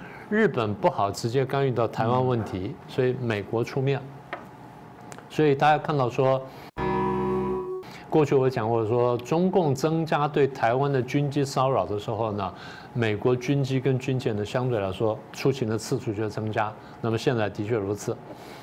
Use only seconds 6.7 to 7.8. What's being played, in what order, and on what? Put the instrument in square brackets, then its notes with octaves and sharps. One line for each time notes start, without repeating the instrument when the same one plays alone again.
[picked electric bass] C2 [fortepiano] D#3 [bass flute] F#4 [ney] B5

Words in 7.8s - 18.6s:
过去我讲过说，中共增加对台湾的军机骚扰的时候呢，美国军机跟军舰呢相对来说出勤的次数就增加。那么现在的确如此，